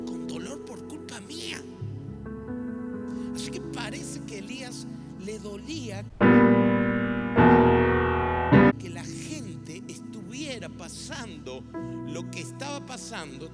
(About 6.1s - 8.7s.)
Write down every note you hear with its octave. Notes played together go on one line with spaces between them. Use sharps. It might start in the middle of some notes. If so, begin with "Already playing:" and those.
A#2 G3 B3
E2 B2 A#3
C#3 G3 B3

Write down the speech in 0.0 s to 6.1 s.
con dolor por culpa mía. Así que parece que Elías le dolía